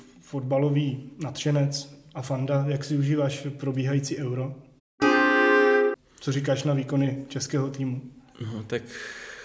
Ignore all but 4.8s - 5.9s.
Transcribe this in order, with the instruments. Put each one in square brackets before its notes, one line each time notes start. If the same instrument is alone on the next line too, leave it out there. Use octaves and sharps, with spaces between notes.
[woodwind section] C4 F4 [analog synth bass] D4 [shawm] G4 [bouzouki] G#4